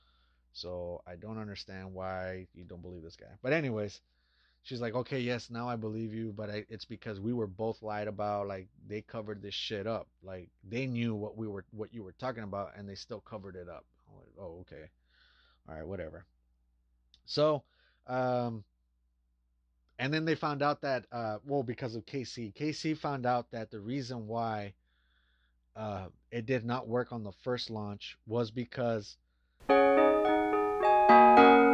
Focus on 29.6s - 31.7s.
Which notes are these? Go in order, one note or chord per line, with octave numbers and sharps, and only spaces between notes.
C#4 G#4 C#5 F#5
D#4 G#4 D#5
D#4 G#4 F#5
G#4 F#5
F#4 D#5 G#5
A#3 F#4 D#5 G#5
A#3 C#4 A#4 F#5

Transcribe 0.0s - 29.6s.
So I don't understand why you don't believe this guy. But anyways, she's like, okay, yes, now I believe you, but I, it's because we were both lied about. Like they covered this shit up. Like they knew what we were, what you were talking about, and they still covered it up. Like, oh, okay, all right, whatever. So, um, and then they found out that, uh, well, because of KC, KC found out that the reason why uh, it did not work on the first launch was because